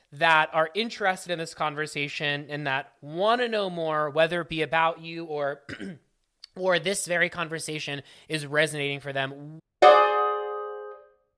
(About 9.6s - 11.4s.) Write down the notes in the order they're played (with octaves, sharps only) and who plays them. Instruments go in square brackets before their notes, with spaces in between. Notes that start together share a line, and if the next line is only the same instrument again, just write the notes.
[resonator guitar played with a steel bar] G#4 C5 D5 F#5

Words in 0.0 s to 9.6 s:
that are interested in this conversation and that want to know more, whether it be about you or or this very conversation is resonating for them?